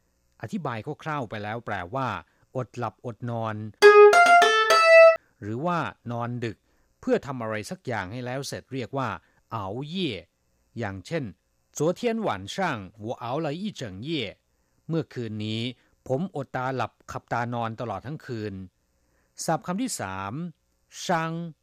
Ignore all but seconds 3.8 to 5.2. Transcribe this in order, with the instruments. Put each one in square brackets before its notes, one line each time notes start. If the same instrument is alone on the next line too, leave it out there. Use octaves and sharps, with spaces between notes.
[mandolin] G#4
F5
F5
A4
E5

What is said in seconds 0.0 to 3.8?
อธิบายคร่าวๆไปแล้วแปลว่าอดหลับอดนอน